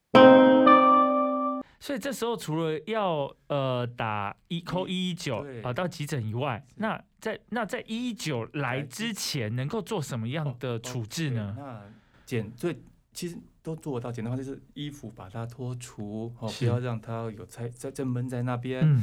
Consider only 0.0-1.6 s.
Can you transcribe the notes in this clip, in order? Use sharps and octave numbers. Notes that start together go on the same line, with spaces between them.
C4 D#4
D5